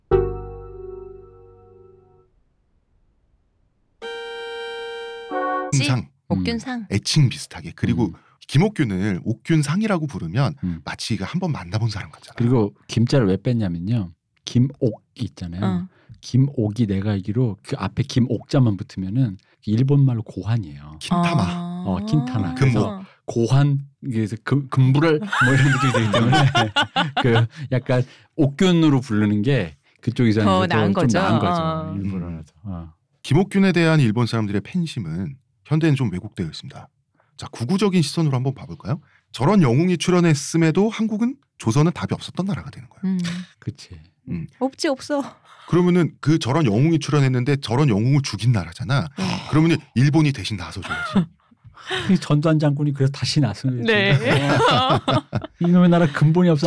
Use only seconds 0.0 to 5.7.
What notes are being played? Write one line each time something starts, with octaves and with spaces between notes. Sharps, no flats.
G1 F#4 G4 A#4 E6
A#4 G5
D4 F#4 C5 C#6